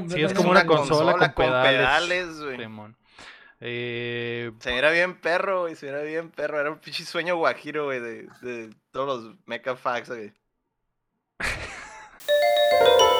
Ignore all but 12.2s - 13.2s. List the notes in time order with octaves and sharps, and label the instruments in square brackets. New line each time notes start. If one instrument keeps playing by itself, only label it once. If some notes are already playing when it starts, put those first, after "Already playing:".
[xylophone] D5
F5
D5
[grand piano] C5 [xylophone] F5
[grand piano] A#4
[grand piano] B4 [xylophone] C5
[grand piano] A4 [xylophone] B5